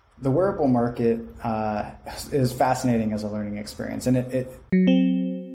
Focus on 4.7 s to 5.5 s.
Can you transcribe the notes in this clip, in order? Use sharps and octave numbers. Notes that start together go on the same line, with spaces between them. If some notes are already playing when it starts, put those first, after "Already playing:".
F#3
C4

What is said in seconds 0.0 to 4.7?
the wearable market uh, is fascinating as a learning experience, and it, it